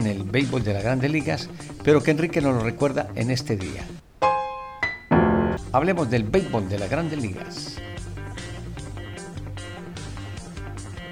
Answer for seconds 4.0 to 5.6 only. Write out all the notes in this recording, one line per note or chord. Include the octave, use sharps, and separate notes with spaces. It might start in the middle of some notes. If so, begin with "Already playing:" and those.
C5 G#5 C6
B6
F1 D2 F3